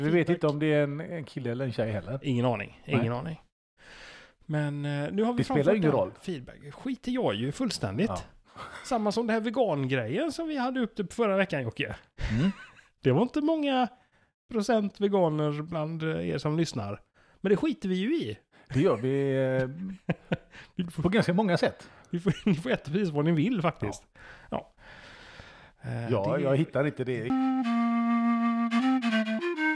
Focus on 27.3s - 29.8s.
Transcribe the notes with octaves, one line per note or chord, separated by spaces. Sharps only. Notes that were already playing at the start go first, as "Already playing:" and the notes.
Already playing: C4
A#3
A#3
C4
A#3
A3
A3
F4
D#4